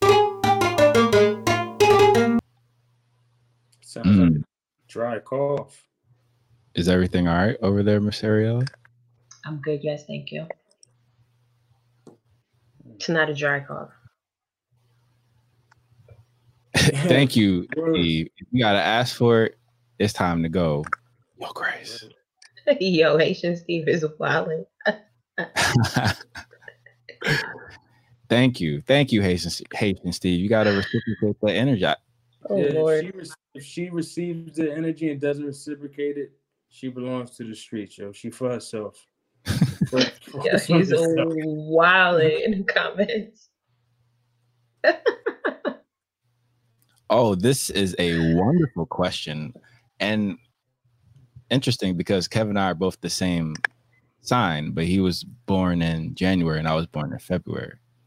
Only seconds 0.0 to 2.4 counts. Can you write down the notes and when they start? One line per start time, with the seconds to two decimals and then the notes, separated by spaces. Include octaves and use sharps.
0.02 G4
0.09 G#4
0.44 G4
0.61 F4
0.78 D4
0.95 A#3
1.13 G#3
1.47 F4
1.80 G#4
1.90 G4
1.99 G#4
2.15 A#3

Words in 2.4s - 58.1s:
Sounds Mm. like dry cough. Is everything all right over there, Miss Ariel? I'm good. Yes, thank you. It's not a dry cough. Thank you, Steve. You gotta ask for it, it's time to go. Yo, Grace. Yo, Haitian Steve is wilding. Thank you. Thank you, Haitian, Haitian Steve. You gotta reciprocate the energy. Oh Yeah, Lord. If she, re- if she receives the energy and doesn't reciprocate it, she belongs to the streets, yo. She for herself. For- for Yeah, he's herself. wilding in the comments. Oh, this is a wonderful question and interesting because Kevin and I are both the same sign, but he was born in January and I was born in February,